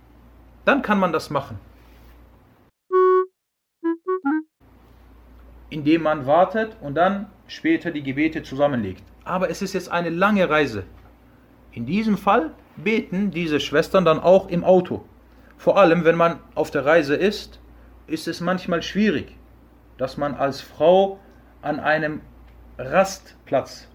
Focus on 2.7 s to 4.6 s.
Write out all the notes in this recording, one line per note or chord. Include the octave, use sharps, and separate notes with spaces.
F#4
E4
F#4
C#4
D#4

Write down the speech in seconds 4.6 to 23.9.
Indem man wartet und dann später die Gebete zusammenlegt. Aber es ist jetzt eine lange Reise. In diesem Fall beten diese Schwestern dann auch im Auto. Vor allem, wenn man auf der Reise ist, ist es manchmal schwierig, dass man als Frau an einem Rastplatz